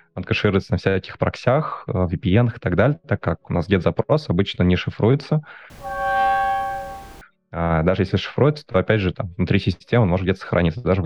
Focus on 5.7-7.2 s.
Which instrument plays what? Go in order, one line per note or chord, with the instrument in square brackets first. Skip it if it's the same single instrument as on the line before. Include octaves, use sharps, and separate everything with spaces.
[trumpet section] C#5 G5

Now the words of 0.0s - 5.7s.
он кэшируется на всяких проксях, э, VPN и так далее, так как у нас GET-запрос обычно не шифруется, а